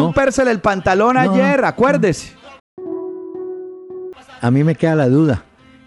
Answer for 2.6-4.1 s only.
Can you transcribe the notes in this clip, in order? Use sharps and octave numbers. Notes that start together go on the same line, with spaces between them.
F#4
E4
F#4
F#4
F#4